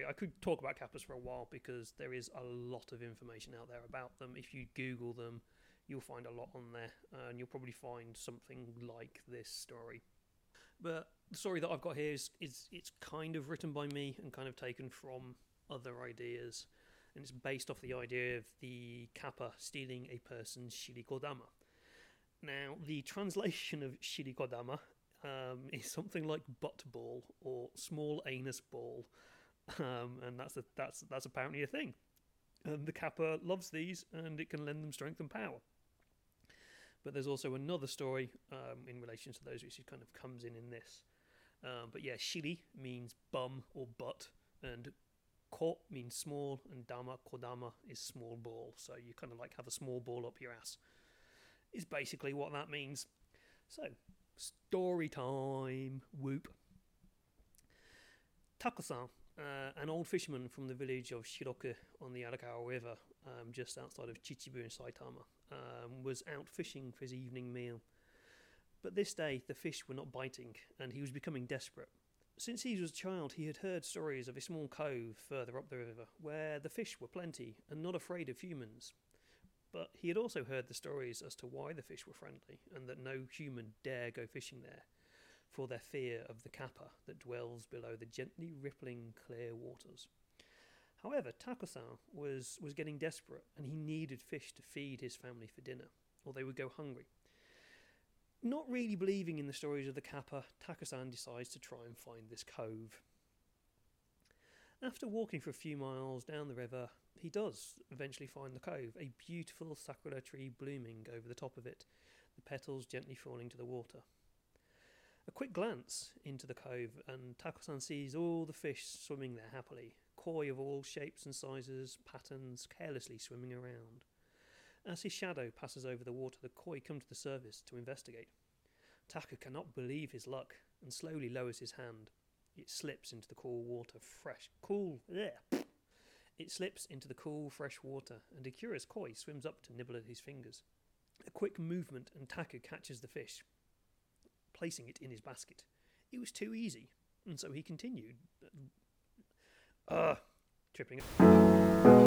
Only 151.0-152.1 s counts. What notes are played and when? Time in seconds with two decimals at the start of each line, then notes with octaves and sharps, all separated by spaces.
151.20 F#2 E3 A3
151.85 B2 G#3 B3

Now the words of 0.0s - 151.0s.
I could talk about Kappas for a while because there is a lot of information out there about them. If you Google them, you'll find a lot on there, uh, and you'll probably find something like this story. But the story that I've got here is, is it's kind of written by me and kind of taken from other ideas, and it's based off the idea of the kappa stealing a person's shirikodama. Now, the translation of shirikodama um, is something like butt ball or small anus ball, um, and that's a, that's that's apparently a thing. And the kappa loves these, and it can lend them strength and power. But there's also another story um, in relation to those, which kind of comes in in this. Um, but yeah, shiri means bum or butt, and ko means small, and dama kodama is small ball. So you kind of like have a small ball up your ass. Is basically what that means. So story time. Whoop. Takusan, uh, an old fisherman from the village of Shiroku on the Arakawa River, um, just outside of Chichibu in Saitama, um, was out fishing for his evening meal. But this day the fish were not biting, and he was becoming desperate. Since he was a child, he had heard stories of a small cove further up the river where the fish were plenty and not afraid of humans. But he had also heard the stories as to why the fish were friendly and that no human dare go fishing there for their fear of the kappa that dwells below the gently rippling clear waters. However, Takusan was, was getting desperate and he needed fish to feed his family for dinner, or they would go hungry. Not really believing in the stories of the Kappa, Takusan decides to try and find this cove. After walking for a few miles down the river, he does eventually find the cove, a beautiful sakura tree blooming over the top of it, the petals gently falling to the water. A quick glance into the cove, and Takusan sees all the fish swimming there happily, koi of all shapes and sizes, patterns, carelessly swimming around. As his shadow passes over the water, the koi come to the surface to investigate. Taku cannot believe his luck and slowly lowers his hand. It slips into the cool water, fresh, cool. Yeah. It slips into the cool, fresh water, and a curious koi swims up to nibble at his fingers. A quick movement, and Taku catches the fish, placing it in his basket. It was too easy, and so he continued, Ugh, tripping